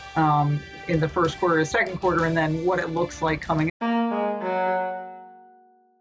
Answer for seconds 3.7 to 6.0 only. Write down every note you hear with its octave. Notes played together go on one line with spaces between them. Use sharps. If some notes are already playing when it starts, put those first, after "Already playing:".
A#3
G#3
F#3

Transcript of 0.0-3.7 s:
um, in the first quarter, the second quarter, and then what it looks like coming